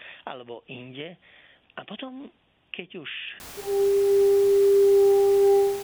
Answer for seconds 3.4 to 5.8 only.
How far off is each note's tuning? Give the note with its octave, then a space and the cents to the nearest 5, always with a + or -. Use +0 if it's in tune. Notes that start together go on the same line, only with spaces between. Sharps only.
G4 +25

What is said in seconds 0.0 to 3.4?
alebo inde. A potom, keď už